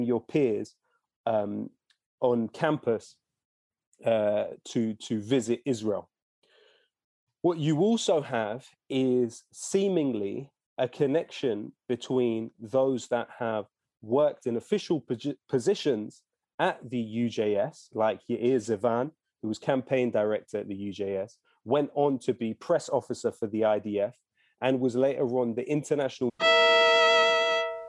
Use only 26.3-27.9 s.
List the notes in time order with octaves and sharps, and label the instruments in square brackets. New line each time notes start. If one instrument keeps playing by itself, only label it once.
[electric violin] A#4 E5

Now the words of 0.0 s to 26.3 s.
your peers um, on campus uh, to, to visit Israel. What you also have is seemingly a connection between those that have worked in official positions at the UJS, like Yair Zivan, who was campaign director at the UJS, went on to be press officer for the IDF, and was later on the international